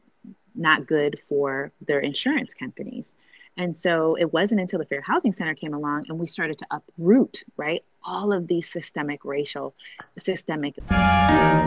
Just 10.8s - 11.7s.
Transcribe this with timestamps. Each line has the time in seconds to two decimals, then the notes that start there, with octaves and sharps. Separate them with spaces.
10.91 F2 F#3 G3 D5 F5 G#5
11.29 D#2 E3 A#3 D#4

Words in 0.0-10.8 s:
not good for their insurance companies. And so it wasn't until the fair housing center came along and we started to uproot right all of these systemic racial systemic